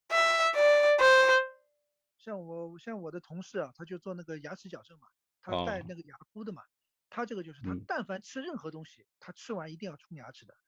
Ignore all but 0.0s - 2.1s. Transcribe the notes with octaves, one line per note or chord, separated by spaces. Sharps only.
E5
D5
C5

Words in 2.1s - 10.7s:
像我，像我的同事啊，他就做那个牙齿矫正嘛，他带那个牙箍的嘛。他这个就是他，但凡吃任何东西，他吃完一定要冲牙齿的，